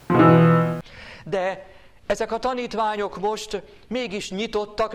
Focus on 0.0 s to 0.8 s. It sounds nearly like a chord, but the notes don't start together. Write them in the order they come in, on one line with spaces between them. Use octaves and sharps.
F3 B2 E3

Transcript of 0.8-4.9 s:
De ezek a tanítványok most mégis nyitottak,